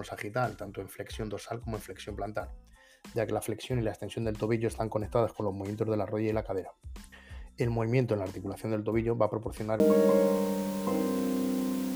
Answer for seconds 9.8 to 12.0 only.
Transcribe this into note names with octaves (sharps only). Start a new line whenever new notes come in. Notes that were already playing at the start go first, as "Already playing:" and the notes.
Already playing: G2 D#3 G#3 A#4
C#5
C5
G2 F3 C4 C5